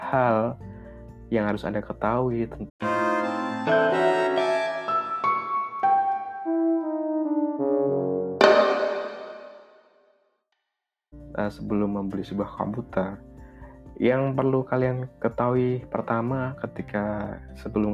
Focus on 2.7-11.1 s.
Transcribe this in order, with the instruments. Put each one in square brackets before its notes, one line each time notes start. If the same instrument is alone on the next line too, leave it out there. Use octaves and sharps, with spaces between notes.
[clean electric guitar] A2 [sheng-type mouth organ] D#4 F4 C5
[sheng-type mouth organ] C4 A5
[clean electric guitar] E3 D4 E4 [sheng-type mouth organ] C4 [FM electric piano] A4 E5 G6
[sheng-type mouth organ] C#4 E5 A#5 [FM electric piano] F#4
[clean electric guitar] E5 [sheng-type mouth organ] G#5 A5 D6
[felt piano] E6
C#6
G5
[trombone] E4
D#4
D4
C#3
F#2
[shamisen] D5 D#5